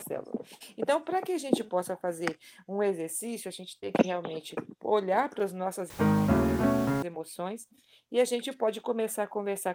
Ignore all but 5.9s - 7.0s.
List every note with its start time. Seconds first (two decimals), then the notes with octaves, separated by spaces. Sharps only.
5.99 G#1 G#2 D#3
6.28 D#2 C#3 F#3 A3 E4
6.59 B2 A3 C#4
6.87 C#3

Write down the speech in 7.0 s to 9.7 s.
emoções e a gente pode começar a conversar